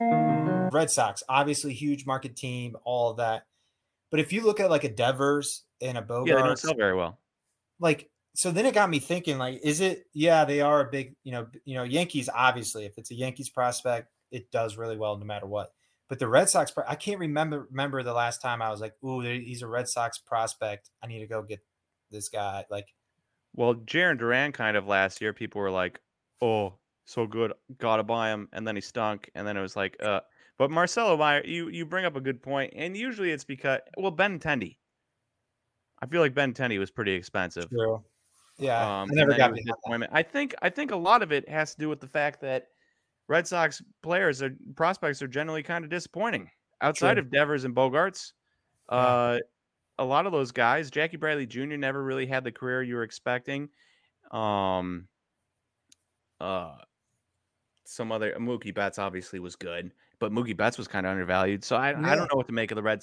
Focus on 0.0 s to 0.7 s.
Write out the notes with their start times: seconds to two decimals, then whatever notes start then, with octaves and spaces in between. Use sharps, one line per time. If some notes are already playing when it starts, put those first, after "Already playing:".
Already playing: A#3
0.11 D#3
0.29 C3
0.46 F#3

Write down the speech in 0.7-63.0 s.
Red Sox, obviously huge market team, all of that. But if you look at like a Devers and a Bogaerts, Yeah, they don't sell very well. like so then it got me thinking like is it yeah they are a big you know you know yankees obviously if it's a yankees prospect it does really well no matter what but the red sox i can't remember remember the last time i was like ooh he's a red sox prospect i need to go get this guy like Well, Jarren Duran kind of last year, people were like, "Oh, so good, gotta buy him," and then he stunk, and then it was like, "Uh." But Marcelo Meyer, you you bring up a good point, and usually it's because well, Benintendi. I feel like Benintendi was pretty expensive. true. yeah Um, i never got he was that. disappointment. I think I think a lot of it has to do with the fact that Red Sox players are prospects are generally kind of disappointing outside True. of Devers and Bogaerts. Yeah. Uh, a lot of those guys, Jackie Bradley Jr. never really had the career you were expecting. Um, uh, some other uh, Mookie Betts obviously was good, but Mookie Betts was kind of undervalued. So I, I don't know what to make of the Red